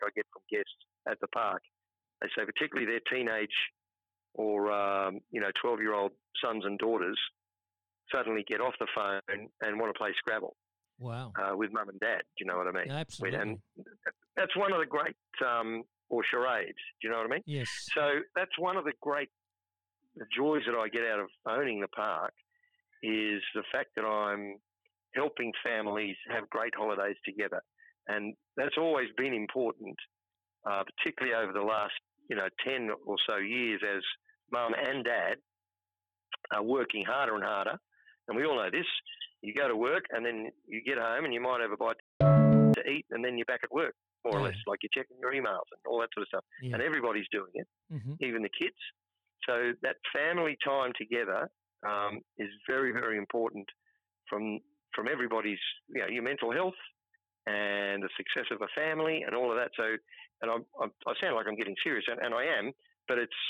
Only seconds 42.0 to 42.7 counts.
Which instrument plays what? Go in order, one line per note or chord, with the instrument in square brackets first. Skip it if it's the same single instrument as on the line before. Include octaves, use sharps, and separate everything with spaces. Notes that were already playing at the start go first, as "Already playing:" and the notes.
[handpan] D3 C#5 E5
A3
A3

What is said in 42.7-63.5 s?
to eat, and then you're back at work more or less, like you're checking your emails and all that sort of stuff. Yeah. And everybody's doing it hmm even the kids. So that family time together um, is very, very important from from everybody's you know your mental health and the success of a family and all of that. So, and I'm, I'm, I sound like I'm getting serious, and, and I am, but it's